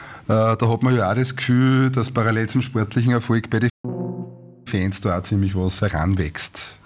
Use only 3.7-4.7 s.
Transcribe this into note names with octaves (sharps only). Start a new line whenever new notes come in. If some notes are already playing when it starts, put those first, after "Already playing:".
B2 F3 F#3